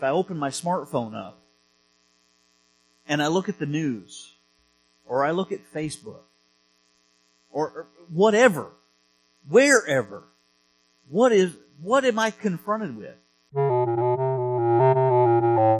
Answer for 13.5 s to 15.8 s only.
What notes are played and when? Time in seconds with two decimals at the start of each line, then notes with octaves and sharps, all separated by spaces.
13.55 C#3
13.70 B2
13.86 A#2
13.97 A#2
14.01 B2
14.17 C3
14.37 B2
14.58 A#2
14.79 C3
14.94 C3
15.10 B2
15.26 A#2
15.41 A#2
15.57 A2